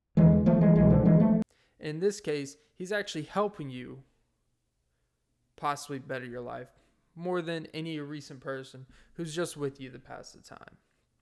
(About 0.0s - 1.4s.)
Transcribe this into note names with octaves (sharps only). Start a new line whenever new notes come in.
E2 D3 E3 G#3
F3 A3
E3 G#3
C2 B2 E3 G#3
D3 F3
E3 G#3
F3 A3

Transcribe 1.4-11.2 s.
In this case, he's actually helping you possibly better your life more than any recent person who's just with you to pass the time.